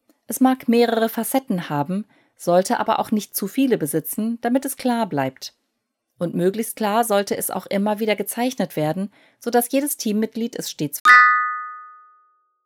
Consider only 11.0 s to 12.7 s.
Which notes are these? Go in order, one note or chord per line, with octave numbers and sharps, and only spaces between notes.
D#6 F#6 A6 B6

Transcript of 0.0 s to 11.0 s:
Es mag mehrere Facetten haben, sollte aber auch nicht zu viele besitzen, damit es klar bleibt. Und möglichst klar sollte es auch immer wieder gezeichnet werden, sodass jedes Teammitglied es stets